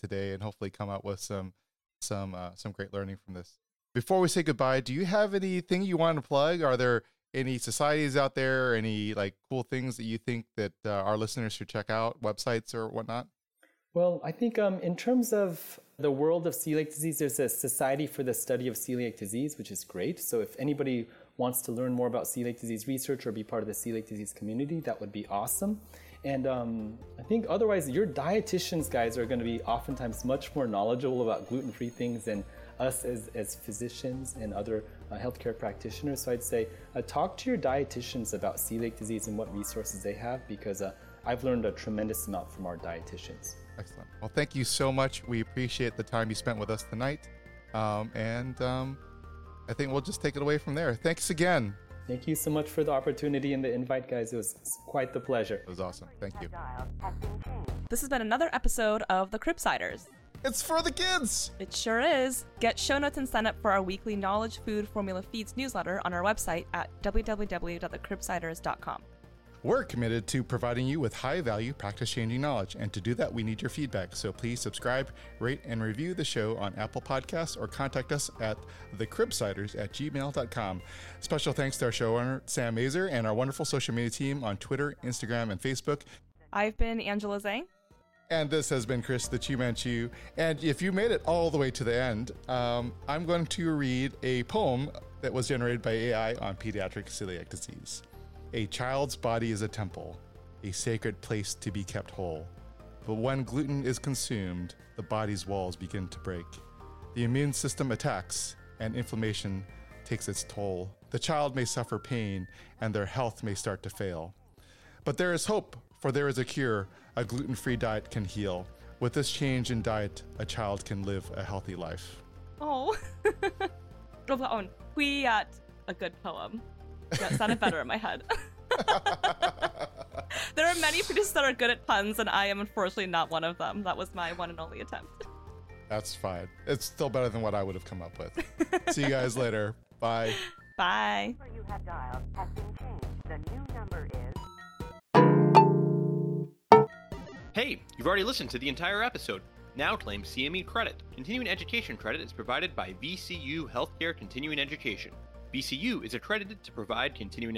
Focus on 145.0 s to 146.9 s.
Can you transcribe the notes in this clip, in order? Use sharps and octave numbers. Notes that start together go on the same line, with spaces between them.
D3 D#3 F3 G#3 G#4 B4
G4 A5
C#2 G#2 A4 G5 A#5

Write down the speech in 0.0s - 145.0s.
today and hopefully come out with some some uh, some great learning from this. Before we say goodbye, do you have anything you want to plug? Are there any societies out there, any like cool things that you think that uh, our listeners should check out, websites or whatnot? Well, I think um, in terms of the world of celiac disease, there's a Society for the Study of Celiac Disease, which is great. So if anybody wants to learn more about celiac disease research or be part of the celiac disease community, that would be awesome. And um, I think otherwise, your dietitians guys are going to be oftentimes much more knowledgeable about gluten free things than us as, as physicians and other uh, healthcare practitioners. So I'd say uh, talk to your dietitians about celiac disease and what resources they have because uh, I've learned a tremendous amount from our dietitians. Excellent. Well, thank you so much. We appreciate the time you spent with us tonight. Um, and um, I think we'll just take it away from there. Thanks again. Thank you so much for the opportunity and the invite, guys. It was quite the pleasure. It was awesome. Thank you. This has been another episode of The Cribsiders. It's for the kids! It sure is. Get show notes and sign up for our weekly Knowledge Food Formula Feeds newsletter on our website at www.thecribsiders.com. We're committed to providing you with high value, practice changing knowledge, and to do that, we need your feedback. So please subscribe, rate, and review the show on Apple Podcasts or contact us at thecribsiders at gmail.com. Special thanks to our showrunner, Sam Masur, and our wonderful social media team on Twitter, Instagram, and Facebook. I've been Angela Zhang. And this has been Chris the Chu Manchu. And if you made it all the way to the end, um, I'm going to read a poem that was generated by AI on pediatric celiac disease. A child's body is a temple, a sacred place to be kept whole. But when gluten is consumed, the body's walls begin to break. The immune system attacks, and inflammation takes its toll. The child may suffer pain and their health may start to fail. But there is hope, for there is a cure. A gluten free diet can heal. With this change in diet, a child can live a healthy life. Oh. Robaon, hui at a good poem. Yeah, it sounded better in my head. there are many producers that are good at puns, and I am unfortunately not one of them. That was my one and only attempt. That's fine. It's still better than what I would have come up with. See you guys later. Bye. Bye. number you have dialed has been changed. The new number is